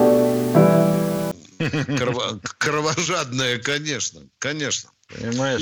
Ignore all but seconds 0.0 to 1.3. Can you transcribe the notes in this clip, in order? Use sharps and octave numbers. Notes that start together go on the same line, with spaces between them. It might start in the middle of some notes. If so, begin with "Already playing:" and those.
Already playing: B2 A3 D4 G4
E3 G3 E4